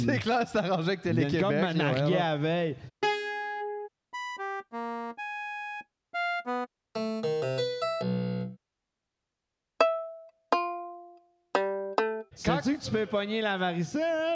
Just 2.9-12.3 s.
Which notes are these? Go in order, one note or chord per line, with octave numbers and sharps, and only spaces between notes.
G#4
B5
G4
A#3
G#5
F5
B3
A3
D#3
C3
B4
E5
B1
E5
F4
G3
A3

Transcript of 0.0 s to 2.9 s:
C'est clair, c'est arrangé avec Télé-Québec. comme m'en ouais. à veille.